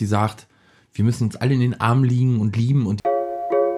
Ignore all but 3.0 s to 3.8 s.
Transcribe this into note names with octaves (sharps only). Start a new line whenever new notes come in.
F4 G#4 C#5 F5
F4 G#4 C#5